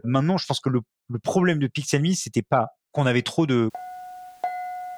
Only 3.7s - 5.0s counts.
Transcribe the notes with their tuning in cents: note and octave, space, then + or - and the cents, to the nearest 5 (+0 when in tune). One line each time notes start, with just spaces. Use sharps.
F#5 -20
F#5 -30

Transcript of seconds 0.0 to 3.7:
Maintenant, je pense que le le problème de Pixelme, c'était pas qu'on avait trop de